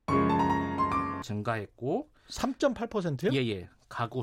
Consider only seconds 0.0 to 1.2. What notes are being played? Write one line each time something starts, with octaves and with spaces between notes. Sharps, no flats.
F#2 C#3 F3 G#3 C#6
A5
A#5
A#5
C6
D6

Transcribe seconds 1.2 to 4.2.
증가했고 3.8%요? 예, 예. 가구